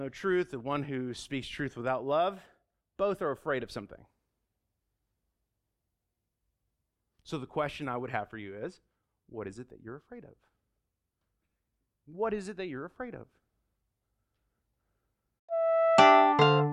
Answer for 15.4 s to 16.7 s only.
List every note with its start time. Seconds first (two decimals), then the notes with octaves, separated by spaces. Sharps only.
15.51 E5
15.98 D4 G4
16.39 D3 C5 F5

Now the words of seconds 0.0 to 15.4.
no truth, the one who speaks truth without love, both are afraid of something. So the question I would have for you is what is it that you're afraid of? What is it that you're afraid of?